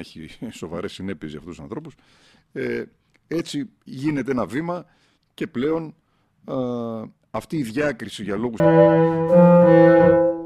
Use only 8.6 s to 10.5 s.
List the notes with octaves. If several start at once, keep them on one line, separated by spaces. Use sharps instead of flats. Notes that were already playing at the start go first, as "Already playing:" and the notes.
Already playing: E3 D5
F3 C5
E3